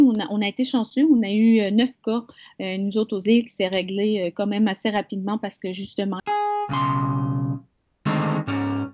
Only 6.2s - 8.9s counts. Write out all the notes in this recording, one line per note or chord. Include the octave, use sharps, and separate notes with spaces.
G#4
B1 C#3 C6
D3 D#3 G#3 A3 C4 D#4
G#2 C#4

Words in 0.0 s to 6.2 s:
On a, on a été chanceux. On a eu euh, neuf cas, euh, nous autres aux îles, qui s'est réglé quand même assez rapidement parce que justement,